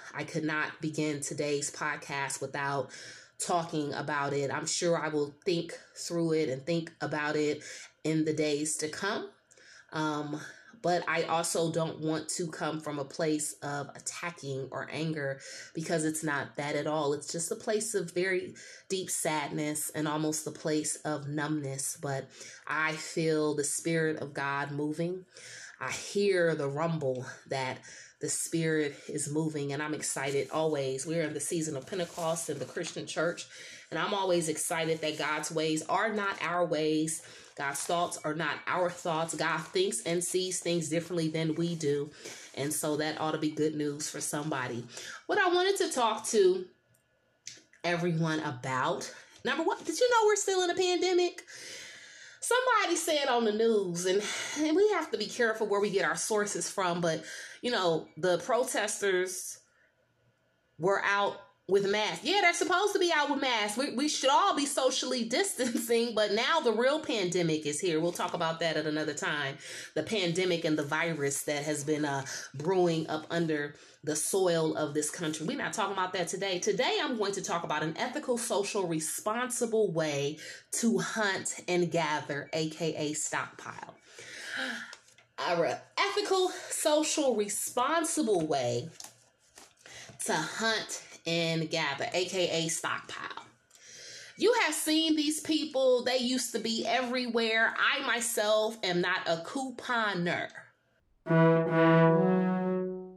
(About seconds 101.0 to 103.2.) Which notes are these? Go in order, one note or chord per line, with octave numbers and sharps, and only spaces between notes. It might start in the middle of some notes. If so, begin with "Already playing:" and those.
E3
E3
F#3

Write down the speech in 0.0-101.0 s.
I could not begin today's podcast without talking about it. I'm sure i will think through it and think about it in the days to come. Um, but I also don't want to come from a place of attacking or anger because it's not that at all. It's just a place of very deep sadness and almost a place of numbness. But I feel the Spirit of God moving. I hear the rumble that the Spirit is moving, and I'm excited always. We're in the season of Pentecost in the Christian church, and I'm always excited that God's ways are not our ways. God's thoughts are not our thoughts. God thinks and sees things differently than we do. And so that ought to be good news for somebody. What I wanted to talk to everyone about number one, did you know we're still in a pandemic? Somebody said on the news, and, and we have to be careful where we get our sources from, but you know, the protesters were out with masks. Yeah, they're supposed to be out with masks. We, we should all be socially distancing, but now the real pandemic is here. We'll talk about that at another time. The pandemic and the virus that has been uh, brewing up under the soil of this country. We're not talking about that today. Today, I'm going to talk about an ethical, social, responsible way to hunt and gather, aka stockpile. Our ethical, social, responsible way to hunt and gather, aka stockpile. You have seen these people, they used to be everywhere. I myself am not a couponer.